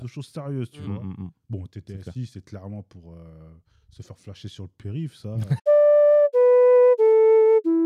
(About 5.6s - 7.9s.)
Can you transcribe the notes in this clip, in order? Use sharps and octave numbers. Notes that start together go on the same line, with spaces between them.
D5
B4
A4
E4